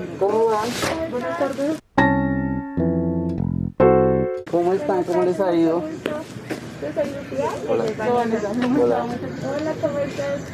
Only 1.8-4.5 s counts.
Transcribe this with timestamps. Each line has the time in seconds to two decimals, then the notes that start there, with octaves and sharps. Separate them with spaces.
1.97 C2 C#4 A5 A#6
2.77 F2 E3
3.38 F1
3.80 C2 F#4 A4 C5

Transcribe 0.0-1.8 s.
¿cómo van? Buenas tardes.